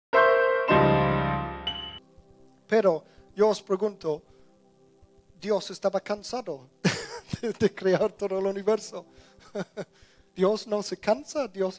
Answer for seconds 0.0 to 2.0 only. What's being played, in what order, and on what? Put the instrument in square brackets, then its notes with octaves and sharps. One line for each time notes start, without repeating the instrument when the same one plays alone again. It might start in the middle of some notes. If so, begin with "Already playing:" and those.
[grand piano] A#4 C5 E5 C6 C#6 G6
C#2 F3 G3 D#4 C6 E7
F#7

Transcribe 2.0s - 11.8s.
Pero yo os pregunto, Dios estaba cansado de, crear todo el universo. Dios no se cansa, Dios